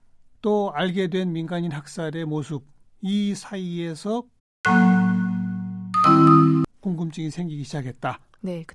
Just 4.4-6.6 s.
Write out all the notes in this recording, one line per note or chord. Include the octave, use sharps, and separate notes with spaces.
A2 F#3 A#3 F#6
D#6
D#3 G3 C4 E4 E6
D#6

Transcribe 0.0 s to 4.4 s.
또 알게 된 민간인 학살의 모습 이 사이에서